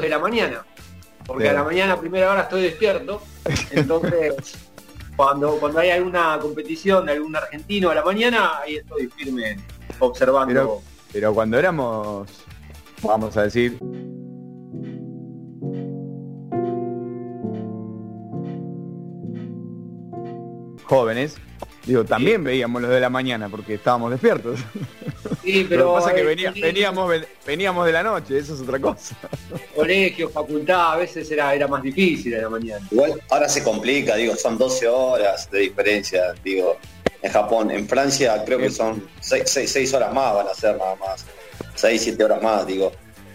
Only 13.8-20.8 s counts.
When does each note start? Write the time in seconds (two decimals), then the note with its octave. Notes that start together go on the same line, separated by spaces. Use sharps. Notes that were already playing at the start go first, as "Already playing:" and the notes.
13.81 C#3 F#3 B3 F#4
14.72 C3 E3 G#3 B3
15.62 C#3 F#3 A#3
16.52 B2 G3 B3 F4
17.43 A2 F#3 A3
18.32 C#3 F3 A#3 F4
19.23 A#2 F3 G#3 B3
20.12 C3 F3 A#3 F4